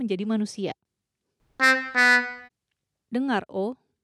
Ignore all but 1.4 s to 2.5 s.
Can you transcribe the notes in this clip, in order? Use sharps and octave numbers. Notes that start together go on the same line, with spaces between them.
C4
B3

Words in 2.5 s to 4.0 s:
Dengar O,